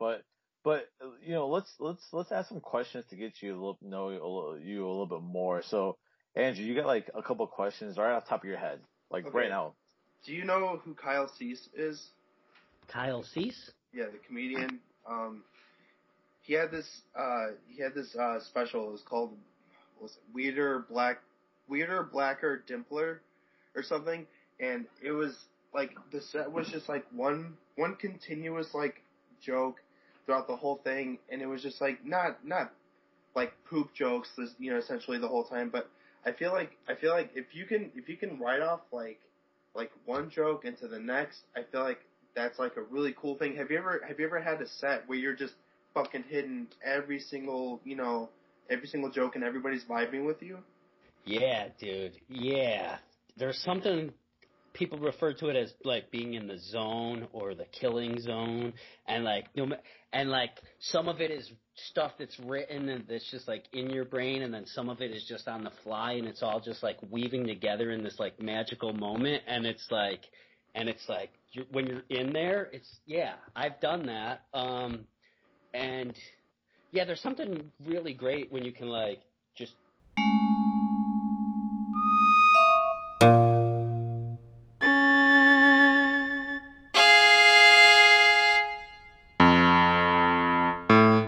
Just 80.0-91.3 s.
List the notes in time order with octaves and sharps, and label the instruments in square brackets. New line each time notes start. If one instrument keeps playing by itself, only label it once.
[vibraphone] G#3 A3 C#4
[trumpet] D#6
[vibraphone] E5 F5 C#6
[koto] A#2
[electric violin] C#4 A6
[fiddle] G#4 F5
[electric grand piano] F2
A2